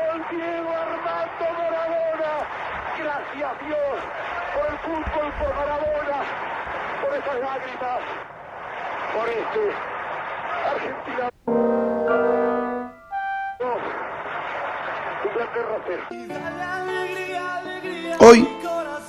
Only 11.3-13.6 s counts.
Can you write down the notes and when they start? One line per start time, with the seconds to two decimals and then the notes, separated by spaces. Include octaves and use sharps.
11.47 G2 D#3 A#3 C4
12.08 B3 E5 D6 F6
13.12 G5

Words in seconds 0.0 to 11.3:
Diego Armando Maradona, gracias Dios por el fútbol, por Maradona, por esas lágrimas, por este Argentina